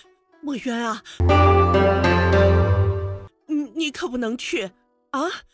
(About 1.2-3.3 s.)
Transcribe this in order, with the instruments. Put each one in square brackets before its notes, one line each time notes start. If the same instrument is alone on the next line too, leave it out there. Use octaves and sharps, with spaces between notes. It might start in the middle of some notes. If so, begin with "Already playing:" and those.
Already playing: [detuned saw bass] F2
[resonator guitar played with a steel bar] D4 G4
G3
F3
G3
[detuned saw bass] G2